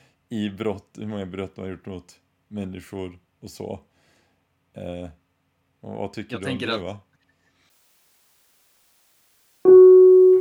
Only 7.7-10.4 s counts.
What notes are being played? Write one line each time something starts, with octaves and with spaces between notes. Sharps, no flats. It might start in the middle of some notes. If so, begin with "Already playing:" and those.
F#4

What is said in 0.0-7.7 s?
i brott, hur många brott de har gjort mot människor och så. Eh, och vad tycker Jag du om det att- va?